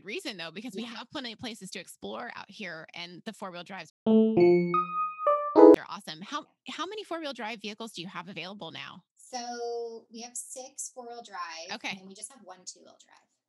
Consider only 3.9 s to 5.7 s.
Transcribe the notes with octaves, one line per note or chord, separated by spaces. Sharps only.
A3
F3 C#7
D#6
D5
D#4 E4 G#4 A4 B4